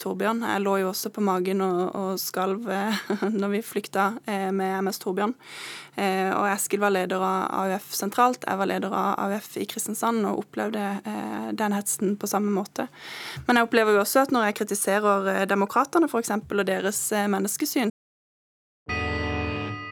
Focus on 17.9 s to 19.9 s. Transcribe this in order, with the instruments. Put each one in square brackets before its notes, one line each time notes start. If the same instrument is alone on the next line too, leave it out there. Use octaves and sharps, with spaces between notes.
[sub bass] E2 [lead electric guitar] G#2 F#4 [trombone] D3 [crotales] D#6 B6 D#7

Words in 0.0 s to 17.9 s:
Torbjørn. Jeg lå jo også på magen og, og skalv eh, når vi flykta eh, med MS Torbjørn. Eh, og Eskil var leder av AUF sentralt, jeg var leder av AUF i Kristiansand og opplevde den hetsen på samme måte. Men jeg opplever jo også at når jeg kritiserer demokratene f.eks. og deres menneskesyn,